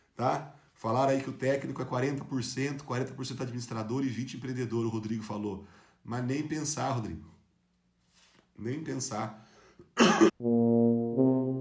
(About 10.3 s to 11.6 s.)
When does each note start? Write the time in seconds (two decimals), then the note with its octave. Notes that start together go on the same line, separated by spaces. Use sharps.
10.41 A#2
11.15 C3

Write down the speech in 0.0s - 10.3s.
tá? Falaram aí que o técnico é 40%, 40% administrador e 20% empreendedor, o Rodrigo falou. Mas nem pensar, Rodrigo. Nem pensar.